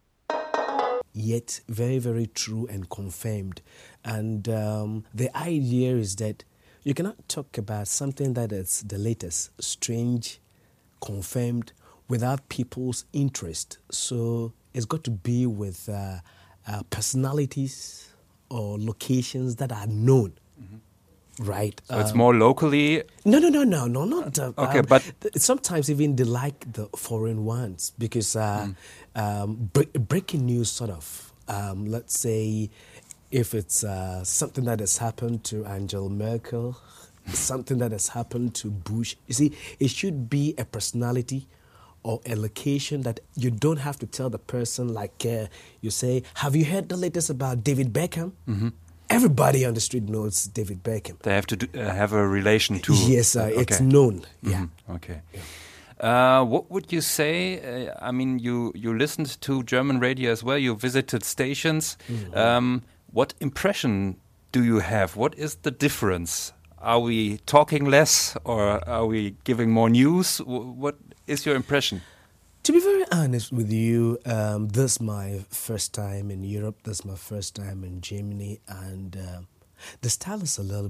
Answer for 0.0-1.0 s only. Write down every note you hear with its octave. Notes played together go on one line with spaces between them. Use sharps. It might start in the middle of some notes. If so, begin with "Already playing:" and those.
D#4
D#4
C#4
B3